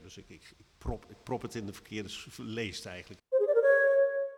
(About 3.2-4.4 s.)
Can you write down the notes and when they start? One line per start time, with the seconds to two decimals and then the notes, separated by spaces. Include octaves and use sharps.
3.32 C5
3.40 G#4
3.47 D5
3.55 A#4
3.62 C#5